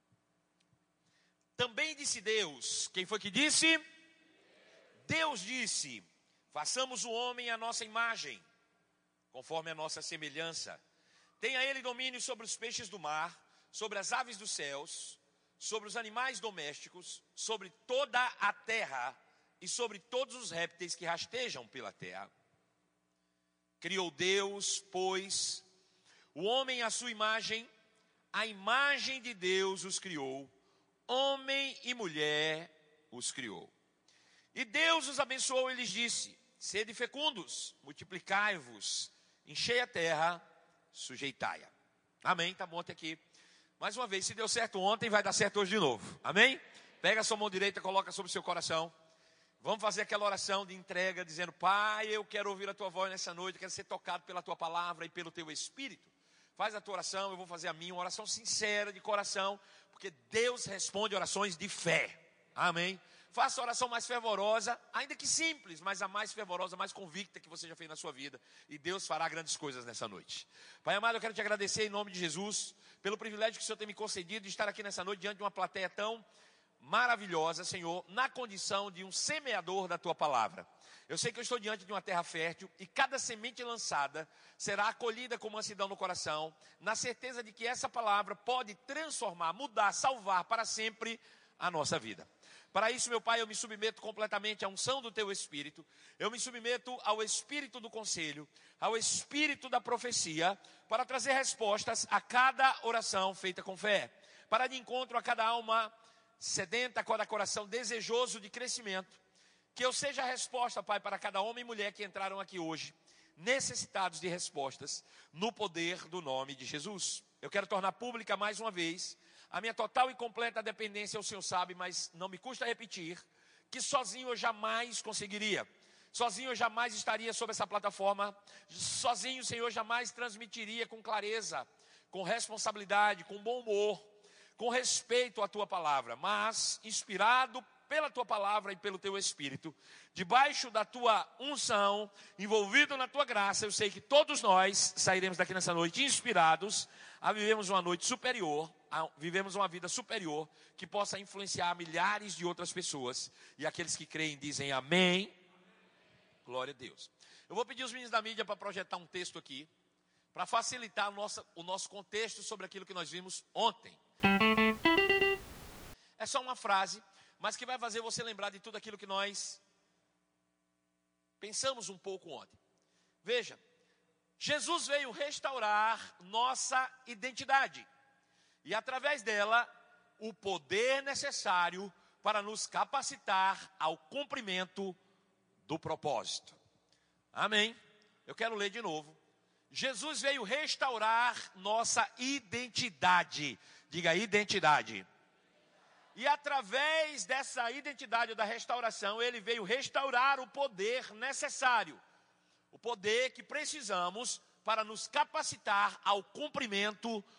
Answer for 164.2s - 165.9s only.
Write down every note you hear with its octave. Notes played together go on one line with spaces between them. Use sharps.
G3
A3
A3
E4
G4
G4
G4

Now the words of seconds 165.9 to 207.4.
É só uma frase, mas que vai fazer você lembrar de tudo aquilo que nós pensamos um pouco ontem. Veja, Jesus veio restaurar nossa identidade e, através dela, o poder necessário para nos capacitar ao cumprimento do propósito. Amém? Eu quero ler de novo. Jesus veio restaurar nossa identidade. Diga identidade. E através dessa identidade da restauração, ele veio restaurar o poder necessário o poder que precisamos para nos capacitar ao cumprimento